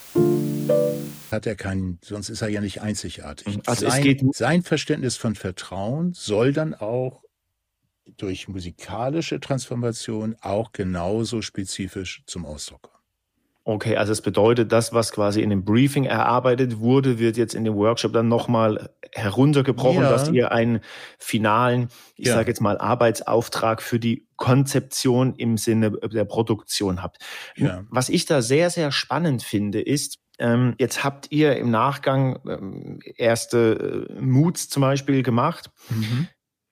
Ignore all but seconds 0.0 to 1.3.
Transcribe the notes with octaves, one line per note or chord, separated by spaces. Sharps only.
D3 F3 A3 D4 F4
B4 D5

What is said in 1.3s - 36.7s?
hat er keinen, sonst ist er ja nicht einzigartig. Mhm. Also sein, sein Verständnis von Vertrauen soll dann auch durch musikalische Transformation auch genauso spezifisch zum Ausdruck kommen. Okay, also es bedeutet, das, was quasi in dem Briefing erarbeitet wurde, wird jetzt in dem Workshop dann nochmal heruntergebrochen, ja. dass ihr einen finalen, ich ja. sage jetzt mal, Arbeitsauftrag für die Konzeption im Sinne der Produktion habt. Ja. Was ich da sehr, sehr spannend finde, ist, ähm, jetzt habt ihr im Nachgang ähm, erste äh, Moods zum Beispiel gemacht. Mhm.